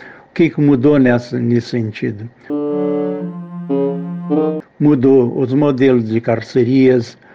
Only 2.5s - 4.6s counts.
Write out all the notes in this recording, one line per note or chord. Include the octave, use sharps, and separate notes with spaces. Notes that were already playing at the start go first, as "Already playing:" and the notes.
Already playing: D3
F#3
F3
C#3
D3
D#3